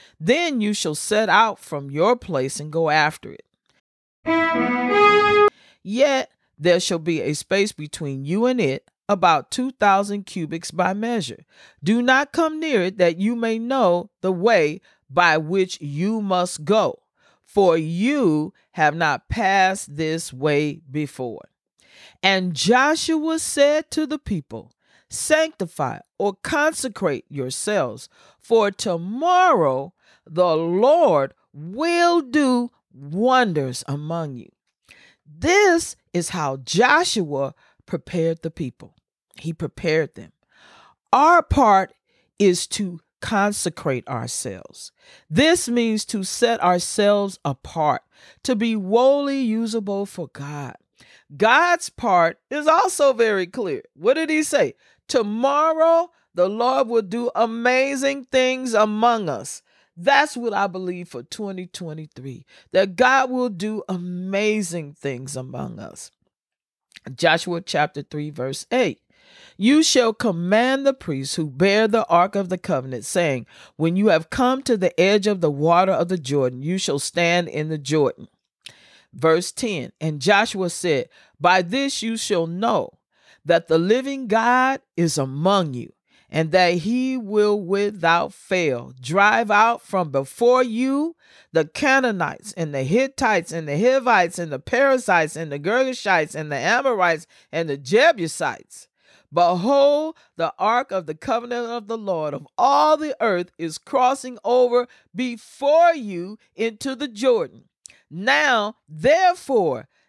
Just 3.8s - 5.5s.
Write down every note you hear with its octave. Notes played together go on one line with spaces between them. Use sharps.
E4
B3
G#4